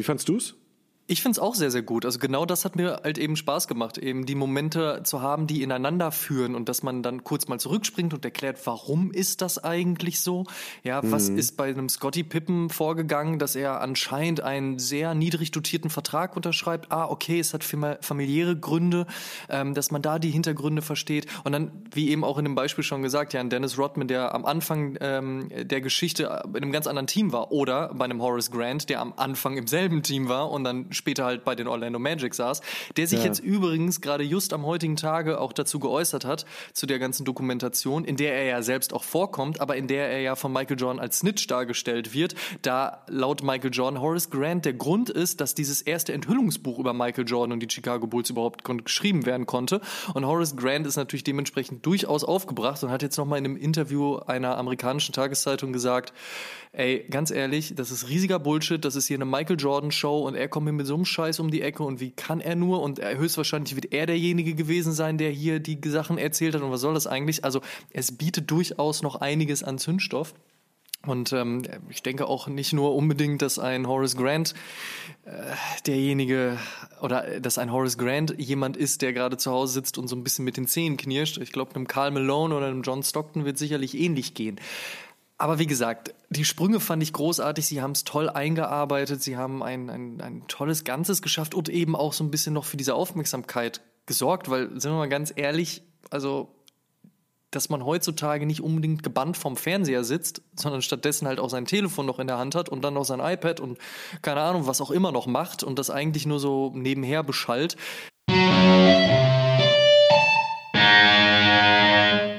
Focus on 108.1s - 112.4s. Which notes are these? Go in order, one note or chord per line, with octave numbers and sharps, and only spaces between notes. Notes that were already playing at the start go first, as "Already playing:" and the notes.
F#3
F#3 C#4
E5
B1 C3
D5
A5
G#3 D#4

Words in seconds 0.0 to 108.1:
fandst du's? Ich find's auch sehr, sehr gut. Also genau das hat mir halt eben Spaß gemacht, eben die Momente zu haben, die ineinander führen und dass man dann kurz mal zurückspringt und erklärt, warum ist das eigentlich so? Ja, was ist bei einem Scotty Pippen vorgegangen, dass er anscheinend einen sehr niedrig dotierten Vertrag unterschreibt? Ah, okay, es hat fam- familiäre Gründe, ähm, dass man da die Hintergründe versteht. Und dann, wie eben auch in dem Beispiel schon gesagt, ja, ein Dennis Rodman, der am Anfang ähm, der Geschichte in einem ganz anderen Team war oder bei einem Horace Grant, der am Anfang im selben Team war und dann später halt bei den Orlando Magic saß, der sich Ja. jetzt übrigens gerade just am heutigen Tage auch dazu geäußert hat, zu der ganzen Dokumentation, in der er ja selbst auch vorkommt, aber in der er ja von Michael Jordan als Snitch dargestellt wird, da laut Michael Jordan Horace Grant der Grund ist, dass dieses erste Enthüllungsbuch über Michael Jordan und die Chicago Bulls überhaupt geschrieben werden konnte. Und Horace Grant ist natürlich dementsprechend durchaus aufgebracht und hat jetzt nochmal in einem Interview einer amerikanischen Tageszeitung gesagt, ey, ganz ehrlich, das ist riesiger Bullshit, das ist hier eine Michael Jordan Show und er kommt mir mit so einem Scheiß um die Ecke und wie kann er nur und höchstwahrscheinlich wird er derjenige gewesen sein, der hier die Sachen erzählt hat und was soll das eigentlich? Also es bietet durchaus noch einiges an Zündstoff. Und ähm, ich denke auch nicht nur unbedingt, dass ein Horace Grant äh, derjenige oder dass ein Horace Grant jemand ist, der gerade zu Hause sitzt und so ein bisschen mit den Zähnen knirscht. Ich glaube, einem Carl Malone oder einem John Stockton wird sicherlich ähnlich gehen. Aber wie gesagt, die Sprünge fand ich großartig. Sie haben es toll eingearbeitet. Sie haben ein, ein, ein tolles Ganzes geschafft und eben auch so ein bisschen noch für diese Aufmerksamkeit gesorgt, weil, sind wir mal ganz ehrlich, also dass man heutzutage nicht unbedingt gebannt vom Fernseher sitzt, sondern stattdessen halt auch sein Telefon noch in der Hand hat und dann noch sein iPad und keine Ahnung, was auch immer noch macht und das eigentlich nur so nebenher beschallt.